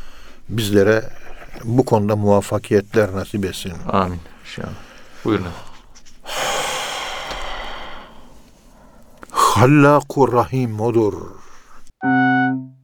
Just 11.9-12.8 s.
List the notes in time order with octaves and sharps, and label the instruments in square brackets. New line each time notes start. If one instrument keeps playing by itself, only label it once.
[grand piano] C3 [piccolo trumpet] F#5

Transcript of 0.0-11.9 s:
bizlere bu konuda muvaffakiyetler nasip etsin. Amin. İnşallah. Buyurun. efendim. Hallaku Rahim odur.